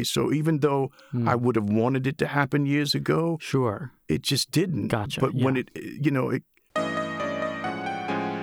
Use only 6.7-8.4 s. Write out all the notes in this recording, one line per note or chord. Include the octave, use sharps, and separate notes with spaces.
G2 E3 A3 C#4 D#5
D#5
G2 E3 A3 C#4 D5
D#5
A2 F3 G#3 C#4 F#5
G5
A2 F3 G#3 C#4 G#5